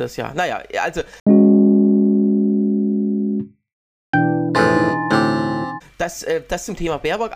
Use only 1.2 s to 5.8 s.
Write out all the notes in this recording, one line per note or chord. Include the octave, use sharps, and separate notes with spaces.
G#3 C#4 F#4
B2 E3 D4 G5
F2 A2 C3 G#4 B4 G#5 C6 A6
D#4
D2 A2 C4 G4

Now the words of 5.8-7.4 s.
das, äh, das zum Thema Baerbock.